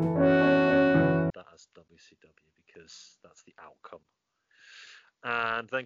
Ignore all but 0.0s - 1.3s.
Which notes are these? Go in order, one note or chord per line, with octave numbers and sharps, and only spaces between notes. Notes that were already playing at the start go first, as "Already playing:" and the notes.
Already playing: E3 A4
C#4 F#4
C#4
C#4
E3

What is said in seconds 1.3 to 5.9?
that as WCW because that's the outcome. And then